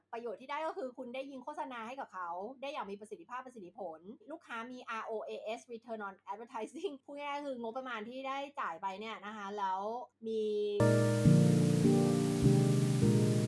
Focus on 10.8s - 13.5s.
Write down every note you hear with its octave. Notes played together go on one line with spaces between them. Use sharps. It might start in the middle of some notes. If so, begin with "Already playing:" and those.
Already playing: A#2 G#3 D#4 A#4 D5
D3 F3 A#3 D4
A#3 D4 G4
C3 D#3 G#3 D4 G4
A#2 G#3 D4 F4 A#4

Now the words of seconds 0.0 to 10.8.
ประโยชน์ที่ได้ก็คือคุณได้ยิงโฆษณาให้กับเขาได้อย่างมีประสิทธิภาพประสิทธิผล ลูกค้ามี ROAS Return on Advertising พูดง่ายๆคืองบประมาณที่ได้จ่ายไปเนี่ยนะคะแล้ว มี